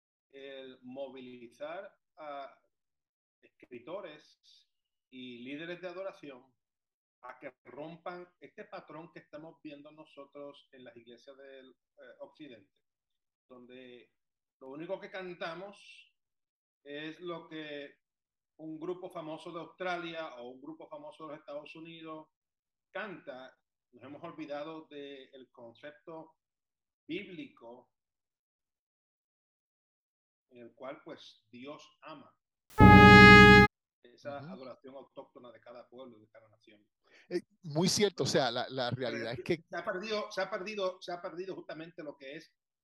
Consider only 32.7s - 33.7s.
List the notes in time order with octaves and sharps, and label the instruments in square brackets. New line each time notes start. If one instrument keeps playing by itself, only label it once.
[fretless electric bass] B1 G2 [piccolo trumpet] G#4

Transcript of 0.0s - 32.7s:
el movilizar a escritores y líderes de adoración a que rompan este patrón que estamos viendo nosotros en las iglesias del eh, occidente, donde lo único que cantamos es lo que un grupo famoso de Australia o un grupo famoso de los Estados Unidos canta. Nos hemos olvidado del concepto bíblico en el cual pues Dios ama